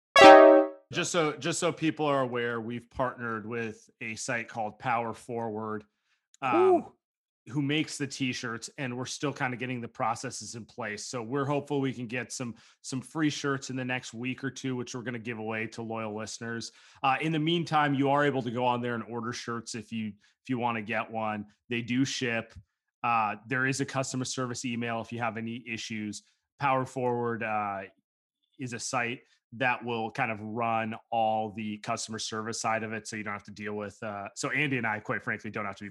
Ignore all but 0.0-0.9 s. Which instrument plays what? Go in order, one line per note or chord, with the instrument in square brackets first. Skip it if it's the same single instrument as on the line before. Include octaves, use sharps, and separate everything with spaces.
[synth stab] C#5
E5
G4
D#4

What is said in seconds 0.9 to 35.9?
Just so just so people are aware, we've partnered with a site called Power Forward. Um, who makes the t-shirts and we're still kind of getting the processes in place. So we're hopeful we can get some some free shirts in the next week or two which we're going to give away to loyal listeners. Uh, in the meantime you are able to go on there and order shirts if you if you want to get one. They do ship. Uh, there is a customer service email if you have any issues. Power forward uh, is a site that will kind of run all the customer service side of it so you don't have to deal with uh, so andy and i quite frankly don't have to be